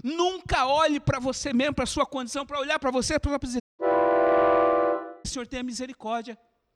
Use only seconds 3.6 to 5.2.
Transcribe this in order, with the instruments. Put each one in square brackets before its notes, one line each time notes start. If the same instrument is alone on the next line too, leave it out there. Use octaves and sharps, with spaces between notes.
[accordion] E4 F4 G4 B4 D5 E5